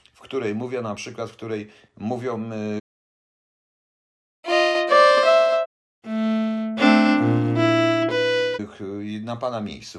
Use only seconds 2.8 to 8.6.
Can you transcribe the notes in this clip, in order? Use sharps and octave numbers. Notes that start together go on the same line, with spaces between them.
F4 D#5
C5 D5
E5
A3
A3 C4 D4
A#2
E4
B4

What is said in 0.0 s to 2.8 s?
której mówię na przykład, w której mówią